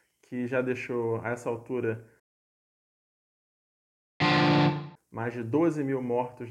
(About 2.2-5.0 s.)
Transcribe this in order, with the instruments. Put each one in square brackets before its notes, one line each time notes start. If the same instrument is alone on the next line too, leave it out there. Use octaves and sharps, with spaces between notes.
[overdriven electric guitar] D3 F3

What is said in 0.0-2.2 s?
que já deixou a essa altura